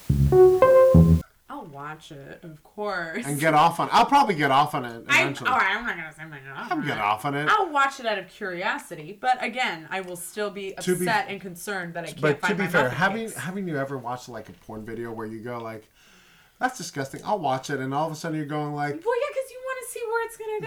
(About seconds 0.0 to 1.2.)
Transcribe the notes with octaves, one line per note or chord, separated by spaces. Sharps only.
C#2
F#4
C5
E2